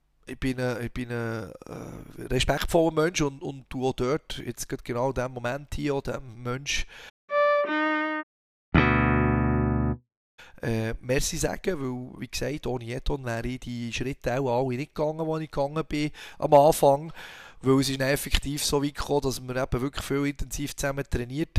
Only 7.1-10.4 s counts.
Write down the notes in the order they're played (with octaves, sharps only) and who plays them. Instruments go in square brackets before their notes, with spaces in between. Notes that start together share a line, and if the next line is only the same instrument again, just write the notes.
[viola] D5
D#4
[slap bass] D2 B2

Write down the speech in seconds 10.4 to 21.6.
äh, Merci sagen, weil, wie gesagt, ohne Eton wäre die Schritte auch alle nicht gegangen, die ich gegangen bin am Anfang, weil es ist effektiv so weit gekommen, dass wir eben wirklich viel intensiv zusammen trainiert